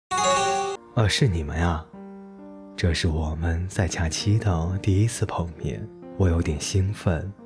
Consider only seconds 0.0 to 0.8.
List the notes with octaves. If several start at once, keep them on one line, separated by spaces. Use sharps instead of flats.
F#4
G#4
C#5
F#4
G4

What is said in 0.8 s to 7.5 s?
呃，是你们呀？这是我们在假期的第一次碰面。我有点兴奋。